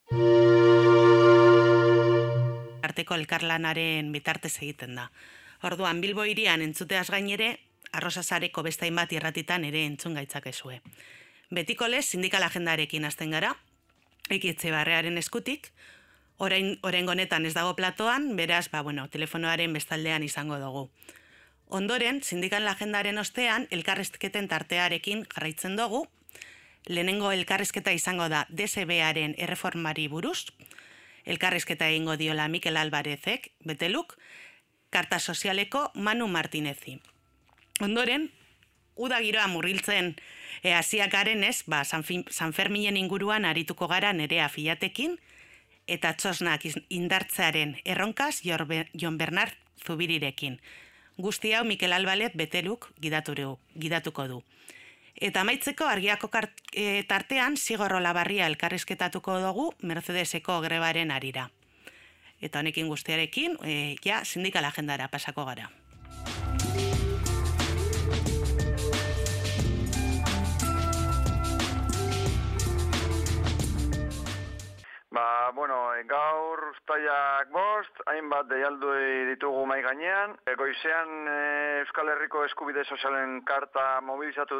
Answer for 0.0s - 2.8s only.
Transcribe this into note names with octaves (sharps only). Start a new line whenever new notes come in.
B2 F4 A#4 D5